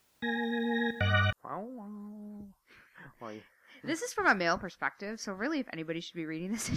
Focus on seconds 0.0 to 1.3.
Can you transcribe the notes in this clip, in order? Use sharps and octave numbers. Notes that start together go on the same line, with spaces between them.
A#3 G#5 A#6
G2 D#5 F#5 D6 F#6 A#6